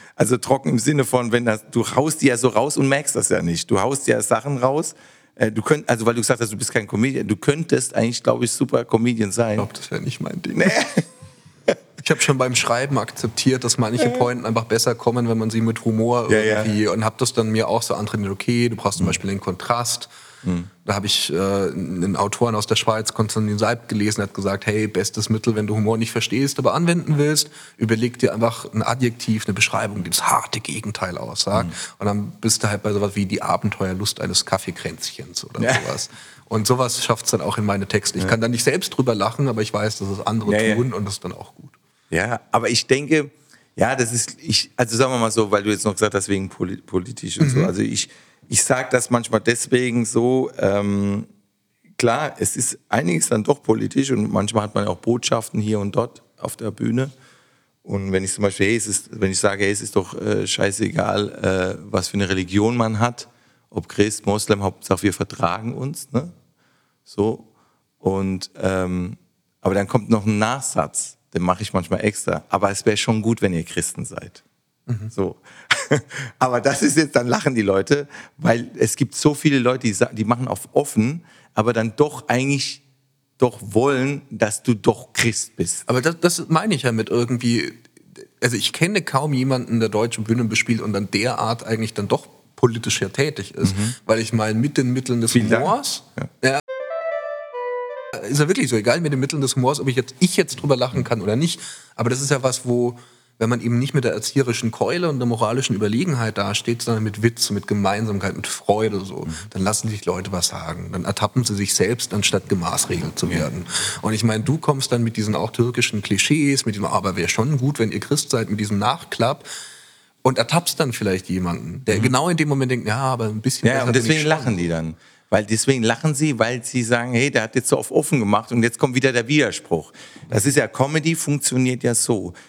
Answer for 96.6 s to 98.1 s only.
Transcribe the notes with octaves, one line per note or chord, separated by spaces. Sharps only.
C5
D5
E5
E5
D5
B4
D5
C5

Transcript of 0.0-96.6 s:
Also trocken im Sinne von, wenn das, du haust die ja so raus und merkst das ja nicht. Du haust ja Sachen raus. Äh, Du könnt, also weil du gesagt hast, du bist kein Comedian. Du könntest eigentlich, glaube ich, super Comedian sein. Ich glaube, das wäre nicht mein Ding. Ich habe schon beim Schreiben akzeptiert, dass manche Pointen einfach besser kommen, wenn man sie mit Humor Ja, ja. irgendwie und habe das dann mir auch so antrainiert, okay, du brauchst zum Beispiel den Kontrast. Da habe ich äh, einen Autoren aus der Schweiz, Konstantin Seib, gelesen, hat gesagt, hey, bestes Mittel, wenn du Humor nicht verstehst, aber anwenden willst, überleg dir einfach ein Adjektiv, eine Beschreibung, die das harte Gegenteil aussagt. Und dann bist du halt bei sowas wie die Abenteuerlust eines Kaffeekränzchens oder Ja. sowas. Und sowas schafft es dann auch in meine Texte. Ich kann da nicht selbst drüber lachen, aber ich weiß, dass es andere Ja, ja. tun und das ist dann auch gut. Ja, aber ich denke, ja, das ist, ich, also sagen wir mal so, weil du jetzt noch gesagt hast, wegen poli politisch und so. Also ich, ich sage das manchmal deswegen so, ähm, klar, es ist einiges dann doch politisch und manchmal hat man auch Botschaften hier und dort auf der Bühne. Und wenn ich zum Beispiel, hey, es ist, wenn ich sage, hey, es ist doch äh, scheißegal, äh, was für eine Religion man hat, ob Christ, Moslem, Hauptsache wir vertragen uns, ne? So. Und ähm, aber dann kommt noch ein Nachsatz, den mache ich manchmal extra. Aber es wäre schon gut, wenn ihr Christen seid. So. aber das ist jetzt, dann lachen die Leute, weil es gibt so viele Leute, die, die machen auf offen, aber dann doch eigentlich doch wollen, dass du doch Christ bist. Aber das, das meine ich ja mit irgendwie, also ich kenne kaum jemanden, der deutsche Bühnen bespielt und dann derart eigentlich dann doch politisch ja tätig ist. Weil ich meine, mit den Mitteln des Mhm. Vielen. Humors, ja.